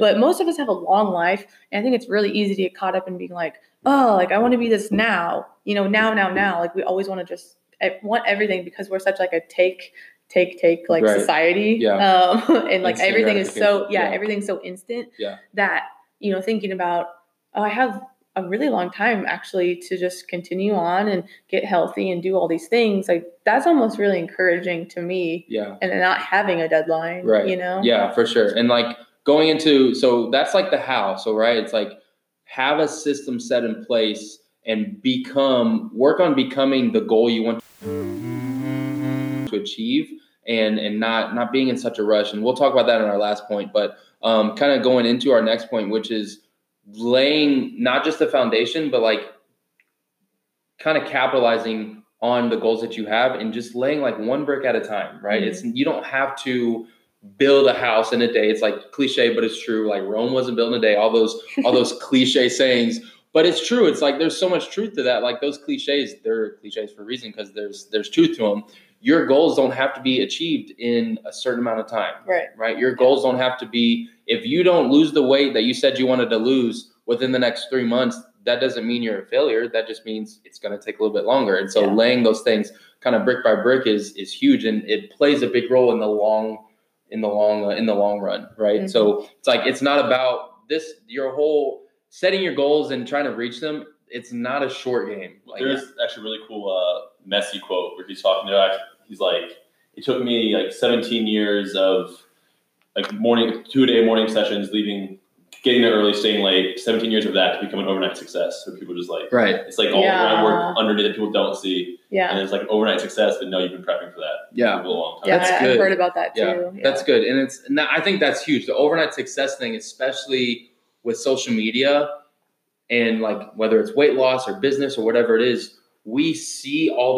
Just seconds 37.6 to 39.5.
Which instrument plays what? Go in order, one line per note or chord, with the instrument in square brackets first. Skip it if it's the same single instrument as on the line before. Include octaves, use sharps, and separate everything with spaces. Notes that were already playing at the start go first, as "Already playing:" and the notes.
[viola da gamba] G2 [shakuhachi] A4
[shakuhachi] F4
D4
[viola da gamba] B2 [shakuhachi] E4
[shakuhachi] D4
C4
[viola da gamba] C3 [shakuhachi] D4
[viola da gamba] C3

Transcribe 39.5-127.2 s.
to achieve and and not not being in such a rush. And we'll talk about that in our last point, but um, kind of going into our next point, which is laying not just the foundation, but like kind of capitalizing on the goals that you have and just laying like one brick at a time, right? Mhm. It's you don't have to build a house in a day. It's like cliche, but it's true. Like Rome wasn't built in a day. All those all those cliche sayings, but it's true. It's like there's so much truth to that. Like those cliches, they're cliches for a reason because there's there's truth to them. Your goals don't have to be achieved in a certain amount of time, Right. right? Your goals don't have to be if you don't lose the weight that you said you wanted to lose within the next three months. That doesn't mean you're a failure. That just means it's going to take a little bit longer. And so Yeah. laying those things kind of brick by brick is is huge, and it plays a big role in the long in the long uh, in the long run, right? Mhm. So it's like it's not about this your whole setting your goals and trying to reach them. It's not a short game. Like There's actually a really cool uh, Messi quote where he's talking to. He's like, it took me like 17 years of like morning two day morning sessions, leaving, getting there early, staying late. 17 years of that to become an overnight success. So people just like right. it's like all Yeah. the groundwork underneath that people don't see, Yeah. and it's like overnight success. But no, you've been prepping for that Yeah. for a long time. Yeah. That's I- good. I've heard about that too. Yeah, that's good, and it's I think that's huge. The overnight success thing, especially with social media, and like whether it's weight loss or business or whatever it is, we see all